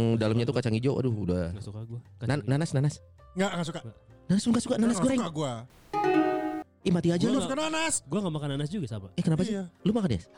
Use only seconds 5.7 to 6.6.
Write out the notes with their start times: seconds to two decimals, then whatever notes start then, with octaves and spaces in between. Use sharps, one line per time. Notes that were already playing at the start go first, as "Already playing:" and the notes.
5.93 G#4
6.04 F#4
6.14 D#4